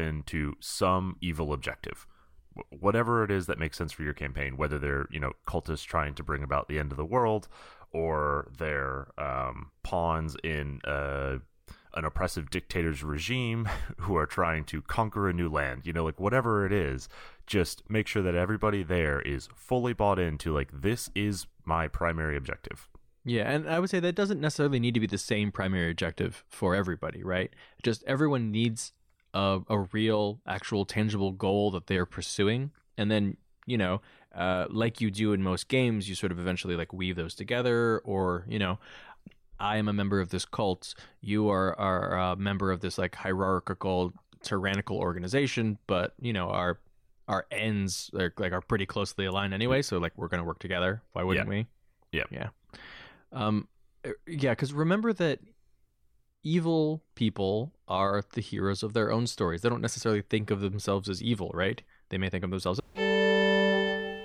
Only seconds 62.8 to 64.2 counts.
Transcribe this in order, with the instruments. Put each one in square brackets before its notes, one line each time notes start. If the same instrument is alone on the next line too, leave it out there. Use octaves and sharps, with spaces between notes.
[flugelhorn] G3 [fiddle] A4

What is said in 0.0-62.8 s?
into some evil objective. Whatever it is that makes sense for your campaign, whether they're, you know, cultists trying to bring about the end of the world or they're um, pawns in uh, an oppressive dictator's regime who are trying to conquer a new land. You know, like whatever it is, just make sure that everybody there is fully bought into like this is my primary objective. Yeah, and I would say that doesn't necessarily need to be the same primary objective for everybody, right? Just everyone needs a, a real, actual, tangible goal that they are pursuing, and then you know, uh, like you do in most games, you sort of eventually like weave those together, or you know, I am a member of this cult. You are, are a member of this like hierarchical, tyrannical organization, but you know our our ends are like are pretty closely aligned anyway. So like we're gonna work together. Why wouldn't yeah. we? Yeah, yeah, um, yeah. Because remember that evil people are the heroes of their own stories. They don't necessarily think of themselves as evil, right? They may think of themselves